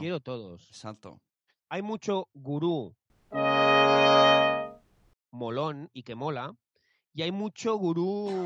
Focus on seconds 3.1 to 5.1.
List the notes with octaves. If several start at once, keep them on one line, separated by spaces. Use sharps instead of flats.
C#3 G#3 A#3 D#5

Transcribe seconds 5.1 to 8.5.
molón y que mola, y hay mucho gurú